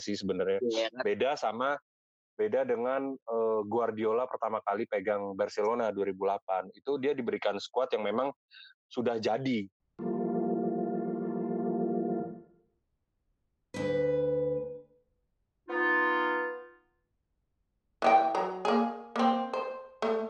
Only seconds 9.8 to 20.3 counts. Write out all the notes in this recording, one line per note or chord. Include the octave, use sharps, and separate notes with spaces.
E3 F3 G3 A3 A#3 F4
D2 B4
B3 D#4 F4
E3 G4 G5
F#3 A#5
A#3 G#4
A#3 C4
C5
A3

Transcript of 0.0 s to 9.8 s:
sih sebenarnya. Yeah. Beda sama beda dengan uh, Guardiola pertama kali pegang Barcelona 2008. Itu dia diberikan skuad yang memang sudah jadi,